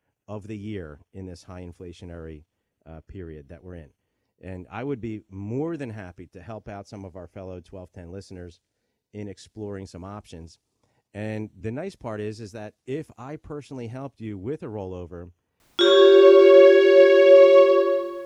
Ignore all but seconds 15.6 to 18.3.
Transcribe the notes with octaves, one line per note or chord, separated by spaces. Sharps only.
F4 G4 C#5